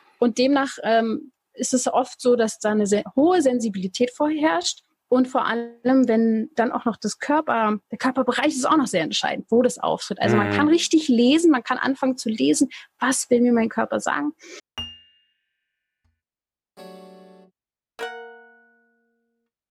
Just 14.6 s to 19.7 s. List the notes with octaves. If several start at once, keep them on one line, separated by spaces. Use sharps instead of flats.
F7
F#3 G3 A3 D4 C#5
A#3 A#4 F#5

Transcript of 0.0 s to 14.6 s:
und demnach ähm, ist es oft so, dass da eine sehr hohe Sensibilität vorherrscht und vor allem, wenn dann auch noch das Körper, der Körperbereich ist auch noch sehr entscheidend, wo das auftritt. Also man kann mhm. richtig lesen, man kann anfangen zu lesen, was will mir mein Körper sagen.